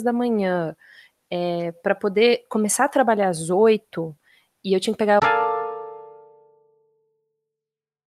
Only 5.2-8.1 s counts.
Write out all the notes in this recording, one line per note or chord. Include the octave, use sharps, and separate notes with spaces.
A4 A#4 D5 F5 G#5 A5